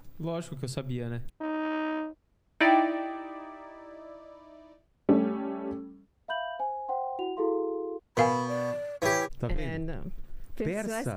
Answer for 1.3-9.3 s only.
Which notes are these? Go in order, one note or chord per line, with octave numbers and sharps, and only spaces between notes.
D#4
D#4 E4 G4 D5
G3 A3 C#4
E5 F5 B5 G6 F#7
C5 G#5
C5 F#5 G5 C6
E4 F#4 F#5 F7
E4 F#4 G#4 A4 F5 C6
B2 A#4 F5 G#5 B5
D5
E3 G4 C#5